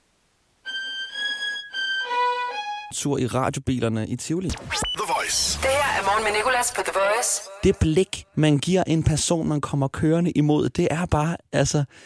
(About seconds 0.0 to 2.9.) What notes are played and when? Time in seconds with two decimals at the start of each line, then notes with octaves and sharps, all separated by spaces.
0.65 G6
1.11 G#6
1.73 G6
2.05 B4
2.52 G#5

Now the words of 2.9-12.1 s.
tur i radiobilerne i Tivoli. The Voice. Det her er morgen med Nicolas på The Voice. Det blik, man giver en person, man kommer kørende imod, det er bare, altså,